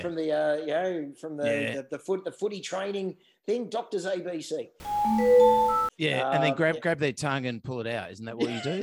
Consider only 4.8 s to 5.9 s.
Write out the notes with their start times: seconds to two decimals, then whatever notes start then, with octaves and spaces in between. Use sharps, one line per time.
4.85 G#5
5.05 A3
5.18 B4
5.40 A5
5.68 E6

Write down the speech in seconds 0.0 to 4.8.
from the uh, you know from the, yeah. the, the foot the footy training thing, doctors ABC.